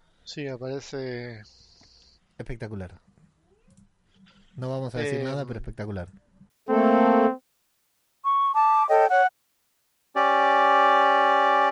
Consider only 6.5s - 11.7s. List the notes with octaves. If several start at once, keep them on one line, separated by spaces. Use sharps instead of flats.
A3 A#3 C4 A4
C#6
A5 D6
A4 C#5 D#5 G5
C#5 F#5
C#4 G4 D5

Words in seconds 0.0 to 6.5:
Sí, aparece. Espectacular. No vamos a decir Eh, nada, pero espectacular.